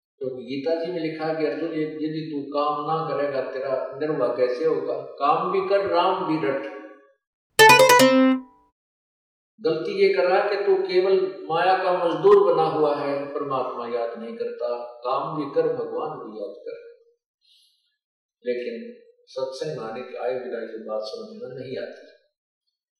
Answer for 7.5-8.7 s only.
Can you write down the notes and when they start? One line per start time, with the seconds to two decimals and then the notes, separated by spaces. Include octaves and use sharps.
7.59 A4
7.69 B4
7.79 C5
7.89 B4
7.99 C4